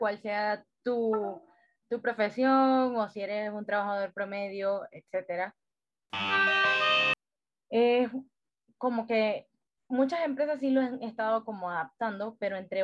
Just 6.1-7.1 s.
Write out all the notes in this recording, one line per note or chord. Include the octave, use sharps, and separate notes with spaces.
G2
G4
D#5
C#3 C5
D#5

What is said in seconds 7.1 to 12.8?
Es como que muchas empresas sí lo han estado como adaptando, pero entre